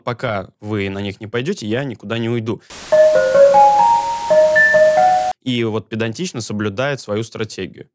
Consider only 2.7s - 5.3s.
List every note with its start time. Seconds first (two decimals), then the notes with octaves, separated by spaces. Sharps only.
2.92 D#5
3.15 C5
3.34 C#5
3.54 G#5
3.79 A#5
4.30 D#5
4.56 A6
4.74 D#5
4.97 F#5